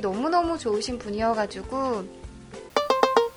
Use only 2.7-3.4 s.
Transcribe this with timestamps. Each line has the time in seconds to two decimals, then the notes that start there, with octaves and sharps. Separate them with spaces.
2.76 D5
2.90 C5
3.03 C5
3.17 A#4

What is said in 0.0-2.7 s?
너무너무 좋으신 분이어가지고,